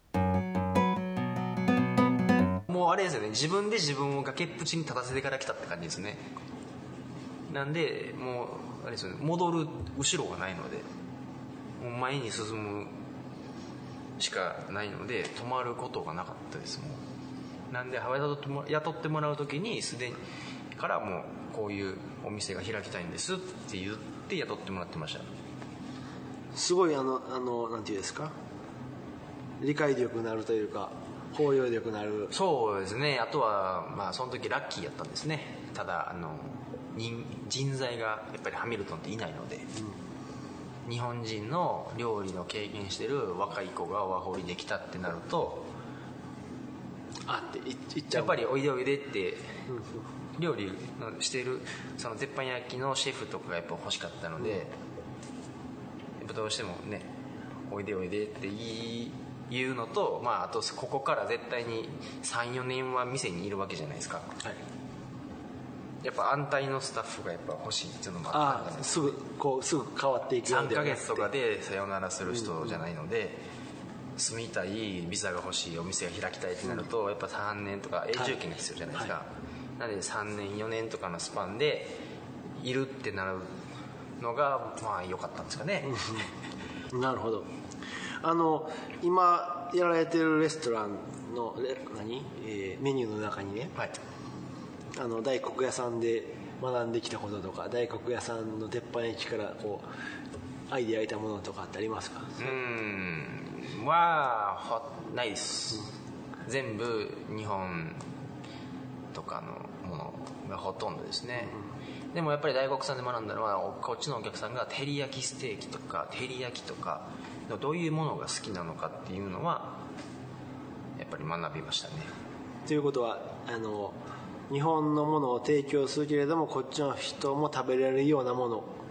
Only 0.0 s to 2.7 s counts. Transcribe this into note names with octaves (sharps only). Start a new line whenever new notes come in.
F#2
F#3
F#2
F#3 B4
F#3
B2
F#3
F#3
B3
B2
F#3 B3
F#3
B3
F#2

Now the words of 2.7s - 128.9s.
もうあれですよね。自分で自分を崖っぷちに立たせてから来たって感じですね。なんでもうあれですよね。戻る後ろがないのでもう前に進むしかないので止まることがなかったですもう。なんでハワイ雇っても雇ってもらう時にすでにからもうこういうお店が開きたいんですって言って雇ってもらってました。すごいあのあのなんていうんですか？理解力になるというか包容力になる。そうですね。あとはまあその時ラッキーやったんですね。ただあの人人材がやっぱりハミルトンっていないので、日本人の料理の経験してる若い子がワホリできたってなるとあってい言っちゃう。やっぱりおいでおいでって料理のしてるその鉄板焼きのシェフとかがやっぱ欲しかったので、やっぱどうしてもねおいでおいでって言い言うのと、まあ、あとここから絶対に 34年は店にいるわけじゃないですか。はい。やっぱ安泰のスタッフがやっぱ欲しいっていうのもあったんで。すああすぐこうすぐ変わっていくよう3ではな。くてヶ月とかでさよならする人じゃないので、住みたいビザが欲しいお店が開きたいってなると、やっぱ3年とか永住権が必要じゃないですか、は なので3年4年とかのスパンで いるってなるのがまあ良かったんですかね、なるほどあの今やられてるレストランのレ何、えーメニューの中にねはい。あの大黒屋さんで学んできたこととか大黒屋さんの鉄板焼きからこうアイデアいたものとかってありますか？うーん。はほないです。全部日本とかのがほとんどですね、でもやっぱり大黒さんで学んだのはこっちのお客さんが照り焼きステーキとか照り焼きとかどういうものが好きなのかっていうのはやっぱり学びましたね。ということはあの日本のものを提供するけれどもこっちの人も食べられるようなもの